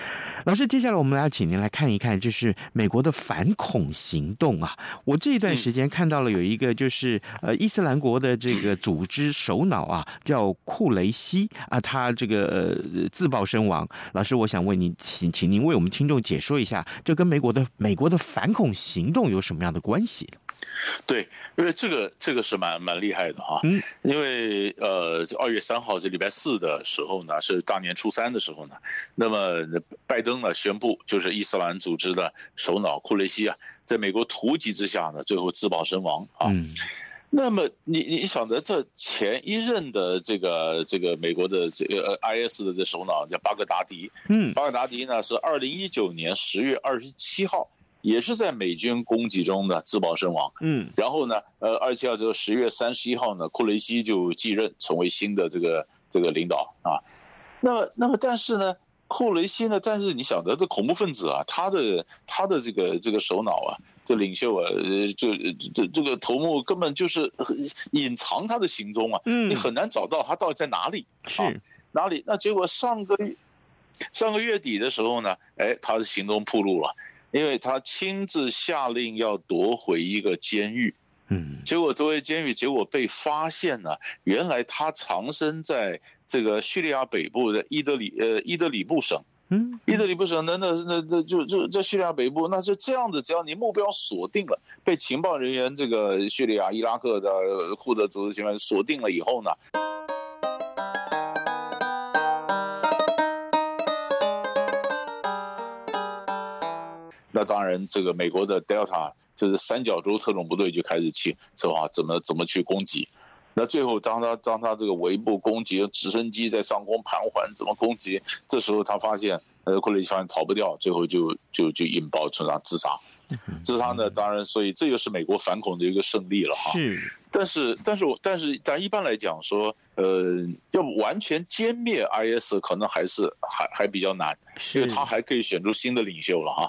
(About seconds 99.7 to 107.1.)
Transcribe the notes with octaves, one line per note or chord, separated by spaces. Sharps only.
D#4 C5
D#4 C#5
C4 D#5
E5
G3 E5
G#5
A5
D#3 G#5
G5
B3 G#5
F#5
B3 G5
D#3 G5
G3
D#4 F5
E5
D#5
E5
D#4
D#4
E5
D4 D#5
C#5
G#3 D5
C5
G#3 C#5
C5
C#5
C#5
D4 C5
A#4
G3 G#4
A#3
A4
G3 G#4
G3 A4
E3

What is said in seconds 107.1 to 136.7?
那当然这个美国的 Delta 就是三角洲特种部队就开始去策划怎么怎么去攻击。那最后当他当他这个围捕攻击，直升机在上空盘桓，怎么攻击？这时候他发现呃库里发现逃不掉，最后就就就引爆车上自杀。自杀呢？当然，所以这就是美国反恐的一个胜利了哈。是，但是，但是，但是，但一般来讲说，呃，要完全歼灭 IS 可能还是还还比较难，因为他还可以选出新的领袖了哈。